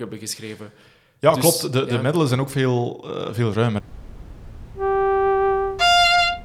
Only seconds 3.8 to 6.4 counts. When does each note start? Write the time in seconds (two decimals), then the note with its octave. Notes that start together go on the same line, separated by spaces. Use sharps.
4.77 G4
5.80 F5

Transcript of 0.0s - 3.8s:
hebben geschreven. Ja, Dus, klopt. De, de middelen zijn ook veel, eh, veel ruimer.